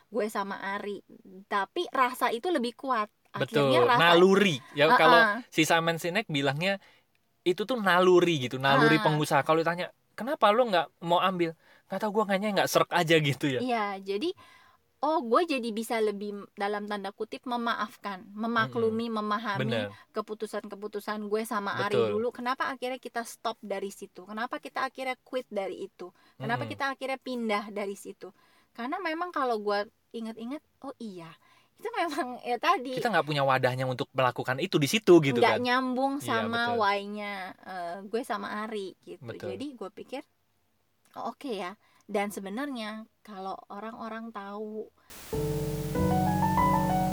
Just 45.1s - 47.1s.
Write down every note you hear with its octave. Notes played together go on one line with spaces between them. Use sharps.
F#1 F#2 D#3 A4
F#1 F#2 D#3 B4
F#5
G#5
A5
F#1 F#2 D#3 B5
A5
F#5